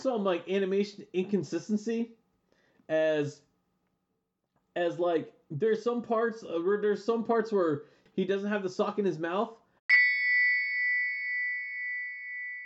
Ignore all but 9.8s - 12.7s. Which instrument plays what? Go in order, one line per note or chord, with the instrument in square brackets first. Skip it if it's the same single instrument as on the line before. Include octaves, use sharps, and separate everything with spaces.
[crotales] B6 C#7